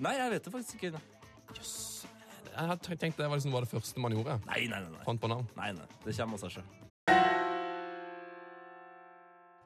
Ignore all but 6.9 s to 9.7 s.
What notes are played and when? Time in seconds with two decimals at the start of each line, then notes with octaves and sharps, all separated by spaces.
7.08 F3 E4 F#4 F#5 A#6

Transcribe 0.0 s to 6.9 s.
Nei, jeg vet det faktisk ikke ennå. Jeg hadde tenkt det var liksom var det første man gjorde. Nei, nei, nei. nei. Fant på navn. nei, nei. Det kommer av seg sjøl.